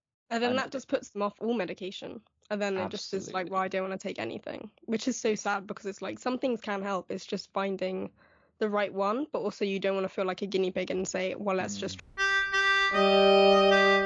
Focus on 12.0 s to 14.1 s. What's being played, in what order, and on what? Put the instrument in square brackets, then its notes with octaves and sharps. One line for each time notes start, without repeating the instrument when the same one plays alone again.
[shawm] G4
G4
[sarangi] G3 [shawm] D#5
[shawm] G4